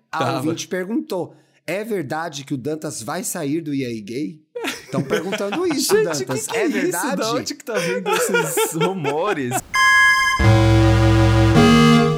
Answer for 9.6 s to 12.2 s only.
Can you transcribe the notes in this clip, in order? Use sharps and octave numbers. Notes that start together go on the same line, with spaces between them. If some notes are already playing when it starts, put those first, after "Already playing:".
C6 G#6 C7
C2 A2
D#3 A#3 G#4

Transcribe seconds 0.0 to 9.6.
A Tava. ouvinte perguntou: é verdade que o Dantas vai sair do EA Gay? Estão perguntando isso, Dantas. que que é isso? verdade? Da onde que tá vindo esses rumores?